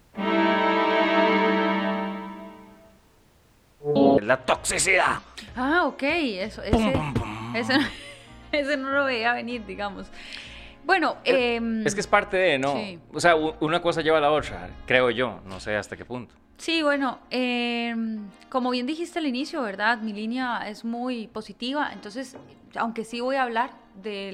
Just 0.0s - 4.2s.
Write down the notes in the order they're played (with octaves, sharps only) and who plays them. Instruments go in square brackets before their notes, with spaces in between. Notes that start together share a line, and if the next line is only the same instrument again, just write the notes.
[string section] G3 A3 D#4 E4
[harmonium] D3
[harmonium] E2 G2 C#3 [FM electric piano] A3 C#4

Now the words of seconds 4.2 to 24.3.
es la toxicidad? Ah, ok, eso, ese, Pum, pum, pum. ese, ese no lo veía venir, digamos. Bueno, em, Es que es parte de, ¿no? sí. O sea, una cosa lleva a la otra, creo yo, no sé hasta qué punto. Sí, bueno, em, como bien dijiste al inicio, ¿verdad? Mi línea es muy positiva, entonces, aunque sí voy a hablar de